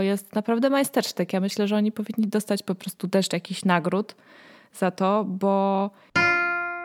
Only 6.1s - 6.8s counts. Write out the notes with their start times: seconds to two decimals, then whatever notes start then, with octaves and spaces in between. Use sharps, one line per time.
6.16 F4